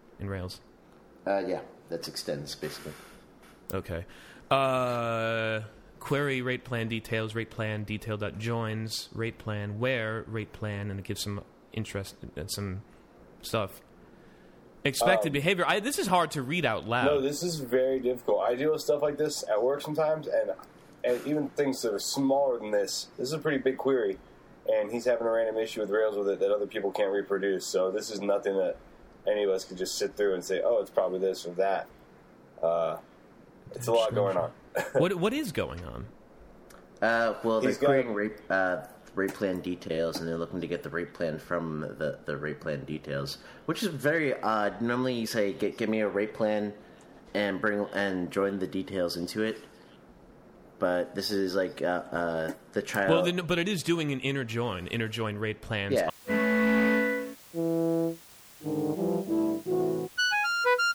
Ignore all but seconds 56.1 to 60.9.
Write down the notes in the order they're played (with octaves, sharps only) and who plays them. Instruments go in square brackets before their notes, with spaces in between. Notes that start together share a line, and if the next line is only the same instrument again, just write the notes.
[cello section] A3 C#4 [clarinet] B4
[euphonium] E3
[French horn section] G#2 D3 D#3
E3 F3 G3
G2 D3 A3 E4
A2 C3 E3 F#4
[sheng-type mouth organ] F#6
G#5
F6
B4
F6